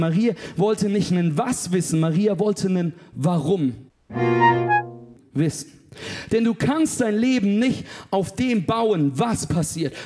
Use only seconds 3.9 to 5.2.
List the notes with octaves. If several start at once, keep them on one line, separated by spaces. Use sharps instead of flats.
B2 A#3 F4
A#5
G#5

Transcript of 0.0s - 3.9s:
Maria wollte nicht einen Was wissen. Maria wollte einen Warum